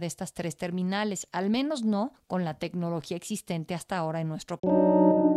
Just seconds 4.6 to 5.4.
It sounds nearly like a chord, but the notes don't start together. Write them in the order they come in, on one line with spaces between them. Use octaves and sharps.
F#3 D4 D#4